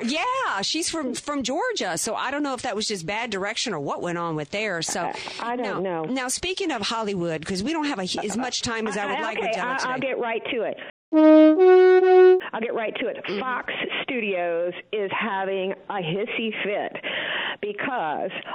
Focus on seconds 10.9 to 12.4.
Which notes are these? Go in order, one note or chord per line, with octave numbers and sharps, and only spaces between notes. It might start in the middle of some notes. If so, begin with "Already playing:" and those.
D#4
F#4
F#4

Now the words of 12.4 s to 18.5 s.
I'll get right to it. Fox Studios is having a hissy fit because